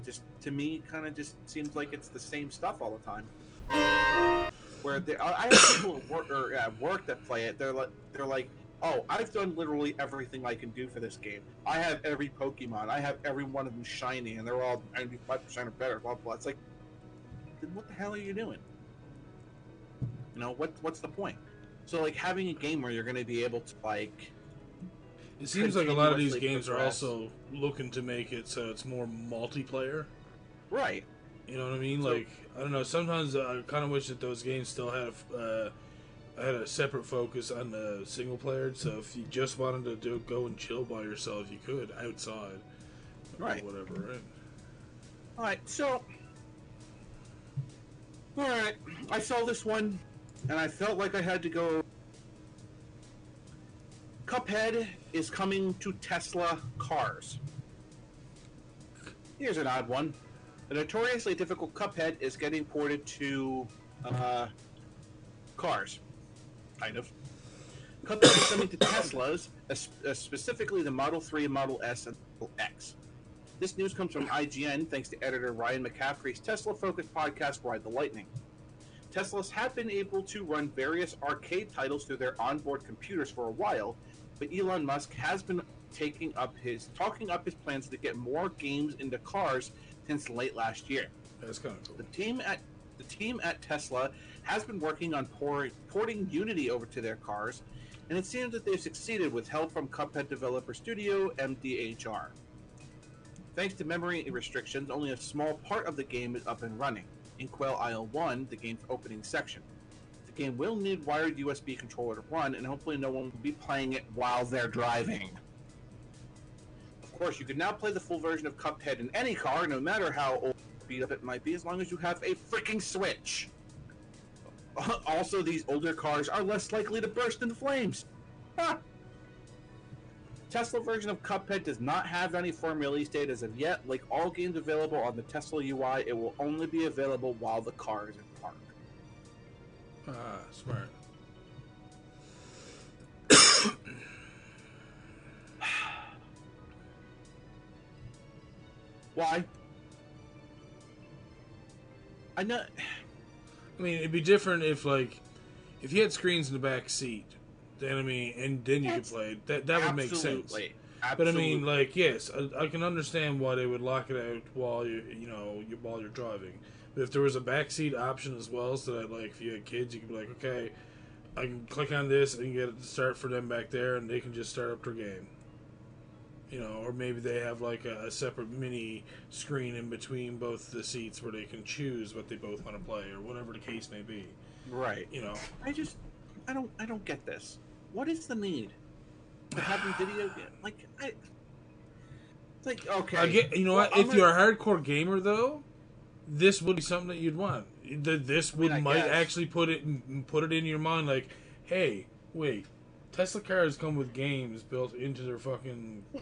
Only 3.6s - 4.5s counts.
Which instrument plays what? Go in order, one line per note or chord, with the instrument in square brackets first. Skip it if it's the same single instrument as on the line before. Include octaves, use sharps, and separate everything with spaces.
[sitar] C#3 D4 [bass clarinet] B4 [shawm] C5 [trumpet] A#5
[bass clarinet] F4 [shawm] D#5